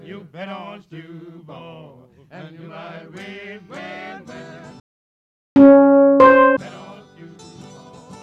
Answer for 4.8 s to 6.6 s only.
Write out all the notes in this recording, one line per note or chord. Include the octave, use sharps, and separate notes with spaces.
C#4
C5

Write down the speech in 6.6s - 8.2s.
Bet on Stew Ball.